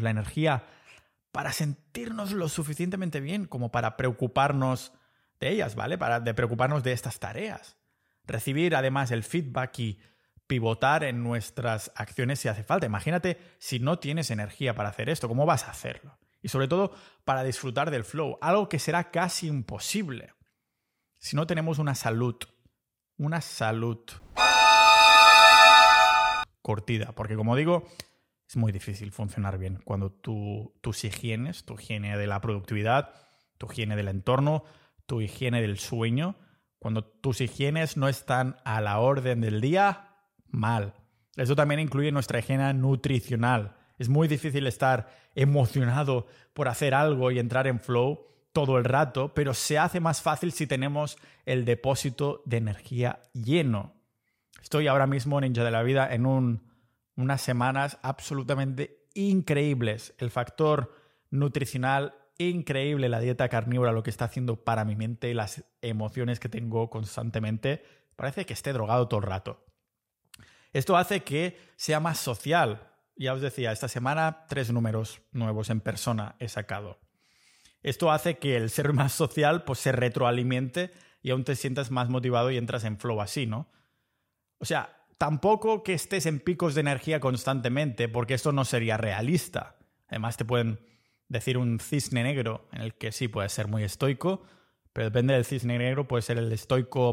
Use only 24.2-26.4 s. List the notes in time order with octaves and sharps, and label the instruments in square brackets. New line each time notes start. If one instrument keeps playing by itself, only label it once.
[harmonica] E5 F#5 A5 [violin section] D#6